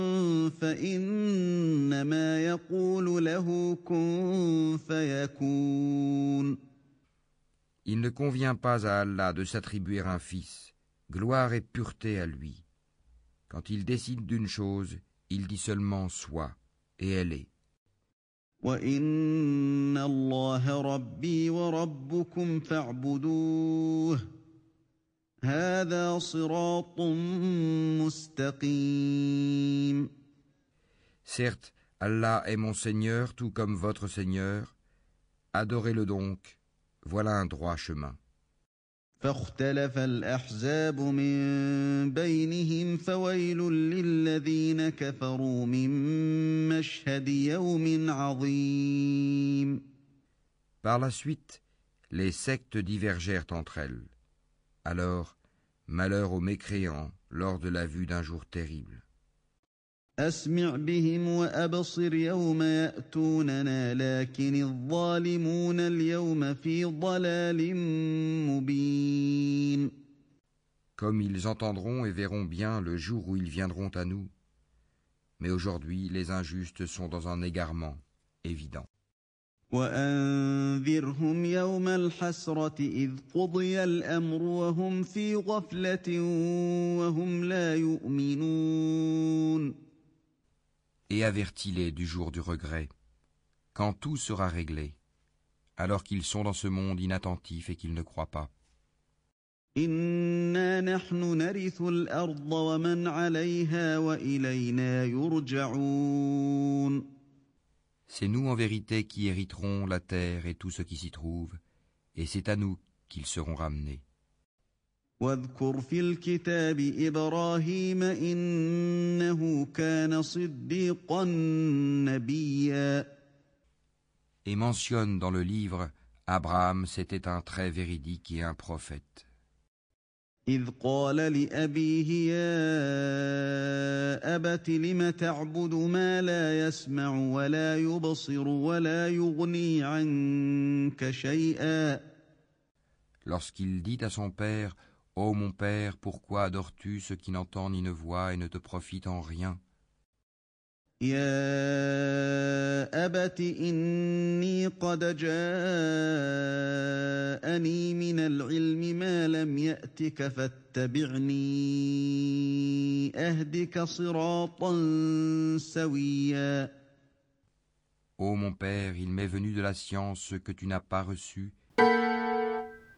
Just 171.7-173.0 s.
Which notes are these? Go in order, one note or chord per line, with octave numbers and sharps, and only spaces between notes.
A#3 A4 F#5 B5 G6 B6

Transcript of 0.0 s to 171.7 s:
فانما يقول له كن فيكون Il ne convient pas à Allah de s'attribuer un fils, gloire et pureté à lui. Quand il décide d'une chose, il dit seulement soit, et elle est. وان الله ربي وربكم فاعبدوه هذا صراط مستقيم Certes, Allah est mon Seigneur tout comme votre Seigneur. Adorez-le donc. Voilà un droit chemin. فاختلف الاحزاب من بينهم فويل للذين كفروا من مشهد يوم عظيم Par la suite, les sectes divergèrent entre elles. Alors, malheur aux mécréants lors de la vue d'un jour terrible. اسمع بهم وابصر يوم ياتوننا لكن الظالمون اليوم في ضلال مبين Comme ils entendront et verront bien le jour où ils viendront à nous. Mais aujourd'hui, les injustes sont dans un égarement évident. وانذرهم يوم الحسره اذ قضي الامر وهم في غفله وهم لا يؤمنون Et avertis-les du jour du regret, quand tout sera réglé, alors qu'ils sont dans ce monde inattentif et qu'ils ne croient pas. انا نحن نرث الأرض ومن عليها والينا يرجعون C'est nous en vérité qui hériterons la terre et tout ce qui s'y trouve, et c'est à nous qu'ils seront ramenés. واذكر في الكتاب ابراهيم انه كان صديقا نبيا Et mentionne dans le livre Abraham c'était un très véridique et un prophète. اذ قال لابيه يا ابت لم تعبد ما لا يسمع ولا يبصر ولا يغني عنك شيئا Lorsqu'il dit à son père Ô mon père, pourquoi adores-tu ce qui n'entend ni ne voit et ne te profite en rien يا ابت اني قد جاءني من العلم ما لم ياتك فاتبعني اهدك صراطا سويا Ô mon père, il m'est venu de la science ce que tu n'as pas reçu,